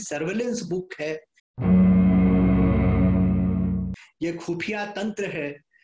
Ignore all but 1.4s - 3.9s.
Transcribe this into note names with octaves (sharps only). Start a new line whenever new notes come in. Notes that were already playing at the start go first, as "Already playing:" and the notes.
C2 F#2 A2